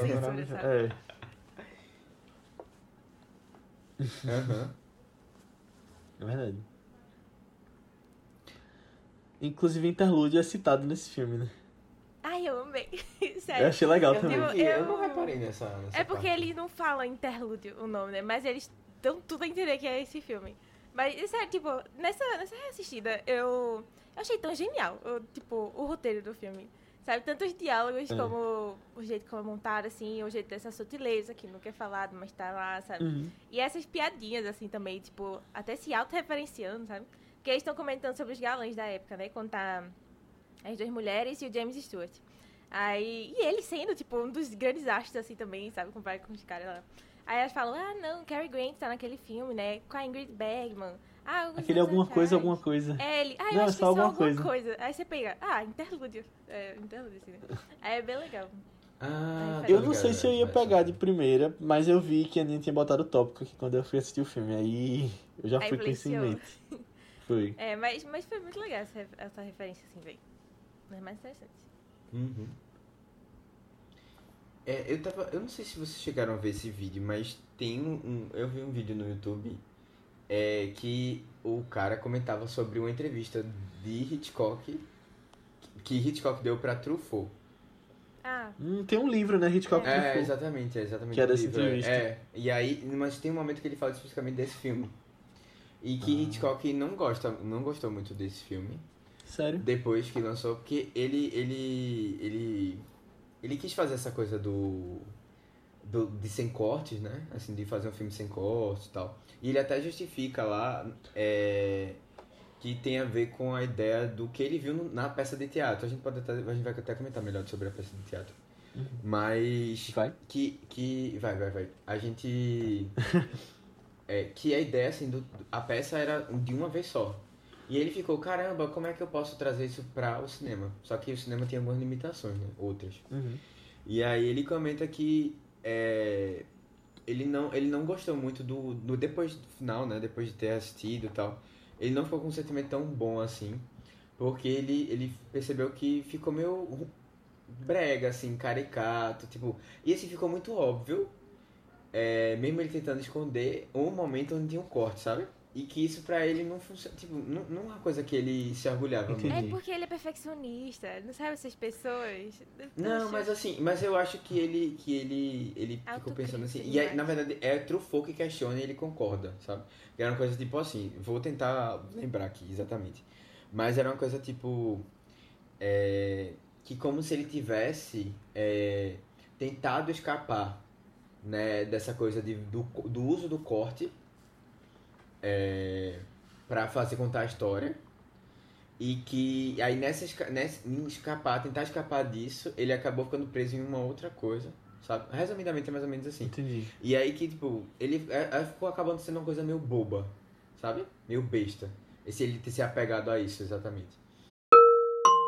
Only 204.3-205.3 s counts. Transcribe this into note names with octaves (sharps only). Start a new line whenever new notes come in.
A#4
C6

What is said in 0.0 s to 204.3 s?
censura, sabe? É. Aham. É verdade. Inclusive, Interlude é citado nesse filme, né? Ai, eu amei. Eu Sério. achei legal Eu, também. Eu- eu eu- não reparei nessa, nessa É porque parte. ele não fala interlúdio o nome, né? Mas eles dão tudo a entender que é esse filme. Mas, sério, tipo, nessa, nessa reassistida, eu, eu achei tão genial, o, tipo, o roteiro do filme. Sabe, tanto os diálogos É. como o jeito como é montado, assim, o jeito dessa sutileza que nunca é falado, mas tá lá, sabe? Uhum. E essas piadinhas, assim, também, tipo, até se auto-referenciando, sabe? Porque eles estão comentando sobre os galãs da época, né? Quando tá as duas mulheres e o James Stewart. Aí, e ele sendo, tipo, um dos grandes astros, assim, também, sabe? Comparado com os caras lá. Aí elas falam, ah, não, Cary Grant tá naquele filme, né? Com a Ingrid Bergman. Ah, alguns Aquele anos alguma atrás. coisa, alguma coisa. É ele. Ah, eu Não, é acho que só é só alguma alguma coisa. coisa. Aí você pega, ah, interlúdio. É, interlúdio, assim, né? Aí é bem legal. Ah, Eu tô Eu não ligado, sei se eu ia mas- pegar de primeira, mas eu vi que a Aninha tinha botado o tópico aqui quando eu fui assistir o filme. Aí eu já Aí fui com isso em influenciou. mente. Foi. É, mas, mas foi muito legal essa, essa referência, assim, velho. Mas mais interessante. Uhum. É, eu tava. Eu não sei se vocês chegaram a ver esse vídeo, mas tem um. um- eu vi um vídeo no YouTube é, que o cara comentava sobre uma entrevista de Hitchcock que Hitchcock deu pra Truffaut. Ah, Hum, tem um livro, né? Hitchcock É, Truffaut. exatamente, é exatamente Que é dessa livro, é. entrevista. É, e aí, mas tem um momento que ele fala especificamente desse filme. E que Ah. Hitchcock não gosta, não gostou muito desse filme. Sério? depois que lançou, porque ele ele ele ele quis fazer essa coisa do, do de sem cortes, né? Assim, de fazer um filme sem cortes e tal. E ele até justifica lá é, que tem a ver com a ideia do que ele viu na peça de teatro. A gente pode até, a gente vai até comentar melhor sobre a peça de teatro. Mas Vai? que que vai, vai, vai. A gente é que a ideia assim do a peça era de uma vez só. E ele ficou, caramba, como é que eu posso trazer isso para o cinema? Só que o cinema tem algumas limitações, né? Outras. Uhum. E aí ele comenta que é, ele, não, ele não gostou muito do, do depois do final, né? Depois de ter assistido e tal. Ele não ficou com um sentimento tão bom assim. Porque ele, ele percebeu que ficou meio brega, assim, caricato, tipo... E esse ficou muito óbvio, é, mesmo ele tentando esconder, um momento onde tinha um corte, sabe? E que isso pra ele não funciona, tipo, não, não é uma coisa que ele se orgulhava muito. É porque ele é perfeccionista, não sabe essas pessoas? Não, mas assim, mas eu acho que ele que ele ele ficou pensando assim, e aí, na verdade é Truffaut que questiona e ele concorda, sabe? Era uma coisa tipo assim, vou tentar lembrar aqui exatamente. Mas era uma coisa tipo é, que como se ele tivesse é, tentado escapar né, dessa coisa de, do, do uso do corte é, para fazer contar a história. E que aí nessa, nessa escapar, tentar escapar disso, ele acabou ficando preso em uma outra coisa, sabe? Resumidamente é mais ou menos assim. Entendi. E aí que, tipo, ele é, é, ficou acabando sendo uma coisa meio boba, sabe? Meio besta. Esse ele ter se apegado a isso, exatamente.